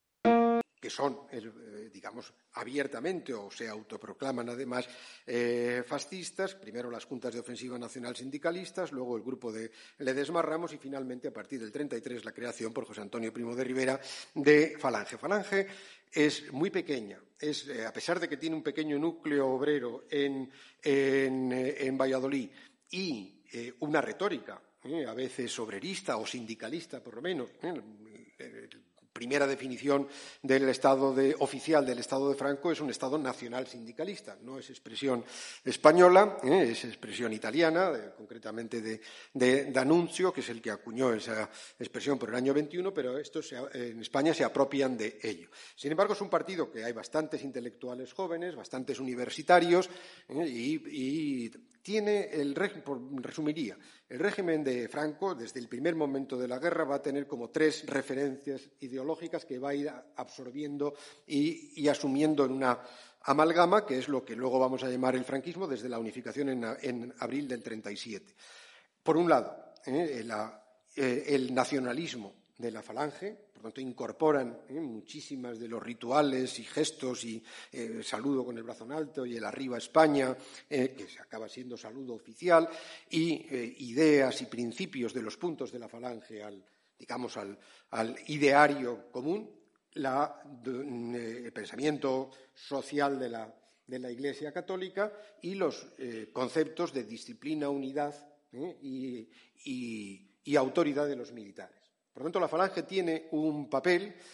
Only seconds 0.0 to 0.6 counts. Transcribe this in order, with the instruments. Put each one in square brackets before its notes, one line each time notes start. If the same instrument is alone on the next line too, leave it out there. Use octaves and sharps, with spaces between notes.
[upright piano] A#3